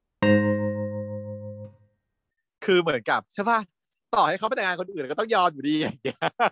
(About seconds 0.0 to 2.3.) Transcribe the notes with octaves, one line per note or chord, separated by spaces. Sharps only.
G#2 C5 A#5